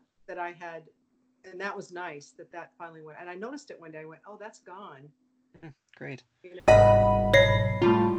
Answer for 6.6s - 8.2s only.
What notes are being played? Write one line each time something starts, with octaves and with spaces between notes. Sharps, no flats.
G1 C2 G#2 D#5 F#5 B5
B1 C#5 A#6 C7
A2 C3 G3 F4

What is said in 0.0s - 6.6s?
that I had, and that was nice that that finally went. And I noticed it one day. I went, "Oh, that's gone." Great.